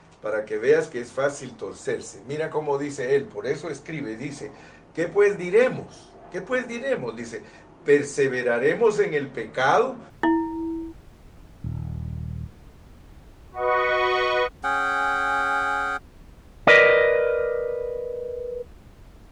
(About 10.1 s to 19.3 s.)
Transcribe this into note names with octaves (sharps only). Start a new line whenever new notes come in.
E4
D#1
F#4 B4 D#5 C#6
C#4 G#4 F#5 G5
A#4 B4 D5 D#5